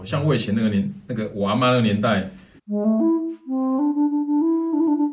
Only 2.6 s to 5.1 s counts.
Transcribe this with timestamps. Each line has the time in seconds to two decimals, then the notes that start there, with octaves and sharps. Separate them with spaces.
2.68 G#3
2.84 A3
3.00 E4
3.47 C4
3.79 D4
3.94 D4
4.10 D4
4.26 D4
4.41 E4
4.73 D4
4.80 E4
4.87 D4
4.97 D4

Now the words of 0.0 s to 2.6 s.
像我以前那个年那个我阿妈那个年代。